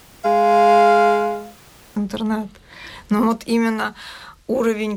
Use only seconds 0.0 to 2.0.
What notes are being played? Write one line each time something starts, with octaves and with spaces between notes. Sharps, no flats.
G#3 F5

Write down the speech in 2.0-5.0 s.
интернет. Но вот именно уровень